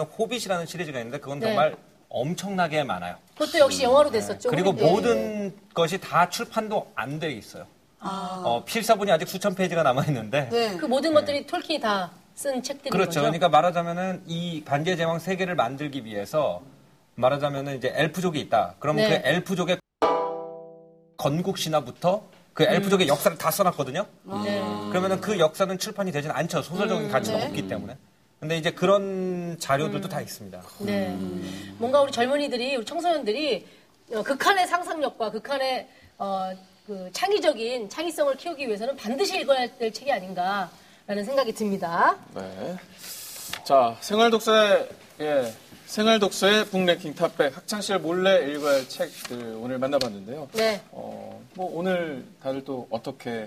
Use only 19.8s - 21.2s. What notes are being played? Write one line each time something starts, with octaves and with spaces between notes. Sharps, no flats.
E3 G3 E4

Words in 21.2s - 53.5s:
건국 신화부터 그 엘프족의 역사를 다 써놨거든요. 네. 그러면은 그 역사는 출판이 되진 않죠. 소설적인 가치가 네. 없기 때문에. 근데 이제 그런 자료들도 다 있습니다. 네. 뭔가 우리 젊은이들이, 우리 청소년들이 어, 극한의 상상력과 극한의 어, 그 창의적인 창의성을 키우기 위해서는 반드시 읽어야 될 책이 아닌가라는 생각이 듭니다. 네. 자, 생활 독서의 예, 생활 독서의 북랭킹 탑백 학창시절 몰래 읽어야 할 책들 오늘 만나봤는데요. 네. 어, 뭐 오늘 다들 또 어떻게